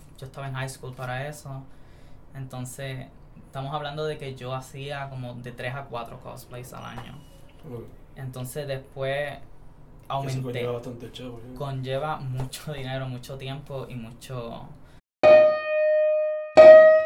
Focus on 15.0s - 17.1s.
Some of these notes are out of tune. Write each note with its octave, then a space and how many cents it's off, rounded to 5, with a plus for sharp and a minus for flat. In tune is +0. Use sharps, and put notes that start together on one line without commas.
D#5 -25
D#5 +15